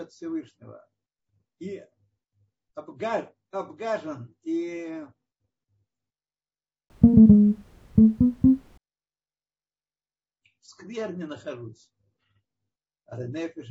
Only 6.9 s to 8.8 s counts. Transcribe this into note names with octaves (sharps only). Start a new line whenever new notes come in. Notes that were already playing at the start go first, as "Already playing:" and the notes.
A#3
A3
G#3
A3
B3
C4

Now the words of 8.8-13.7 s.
скверне нахожусь. Ренефиш